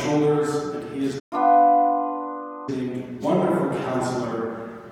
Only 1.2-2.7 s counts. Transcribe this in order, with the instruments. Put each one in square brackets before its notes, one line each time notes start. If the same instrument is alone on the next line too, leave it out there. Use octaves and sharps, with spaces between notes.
[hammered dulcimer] B3 D4 F4